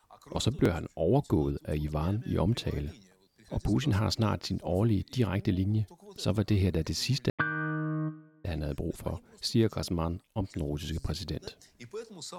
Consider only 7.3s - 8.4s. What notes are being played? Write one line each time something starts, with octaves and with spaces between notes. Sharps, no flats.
D#3 D6 F#6 G6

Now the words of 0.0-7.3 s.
Og så bliver han overgået af Ivan i omtale og Putin har snart sin årlige direkte linje, så var det her da det sidste,